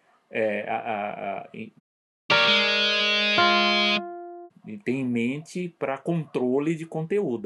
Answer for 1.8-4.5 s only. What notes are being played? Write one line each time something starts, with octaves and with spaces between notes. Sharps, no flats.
G4 A#4 C#5 D5
G#3
F4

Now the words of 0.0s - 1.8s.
é, a, a, a,